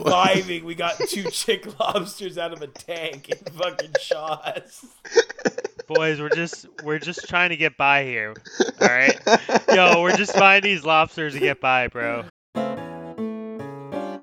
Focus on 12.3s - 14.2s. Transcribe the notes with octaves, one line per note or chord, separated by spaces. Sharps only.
C#3 A3 C4 B4 E5 F5
E2 E3 C#4
A3
C#3
G3 C#4 D4 F4